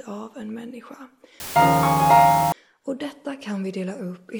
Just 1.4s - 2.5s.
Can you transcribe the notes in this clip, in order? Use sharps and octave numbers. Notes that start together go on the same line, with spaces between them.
D#2 C#3 F3 F5 A#5
G#5 C#6
G#5
F5 A#5